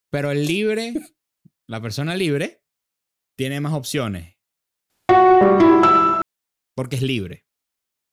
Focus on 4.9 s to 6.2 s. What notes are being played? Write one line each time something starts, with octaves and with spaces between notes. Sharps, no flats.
F#4
G3
E4
E6